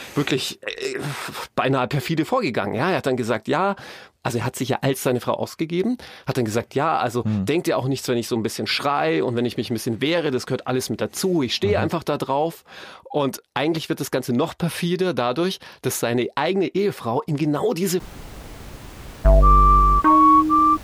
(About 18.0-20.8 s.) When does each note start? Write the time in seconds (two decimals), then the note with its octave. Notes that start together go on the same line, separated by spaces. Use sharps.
19.25 G1 E5
19.42 D6
20.04 D#4 C#6
20.50 D6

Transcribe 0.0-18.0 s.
wirklich äh, beinahe perfide vorgegangen. Ja, er hat dann gesagt, ja, also er hat sich ja als seine Frau ausgegeben, hat dann gesagt, ja, also denkt ihr auch nichts, wenn ich so ein bisschen schrei und wenn ich mich ein bisschen wehre, das gehört alles mit dazu. Ich stehe einfach da drauf. Und eigentlich wird das Ganze noch perfider dadurch, dass seine eigene Ehefrau ihm genau diese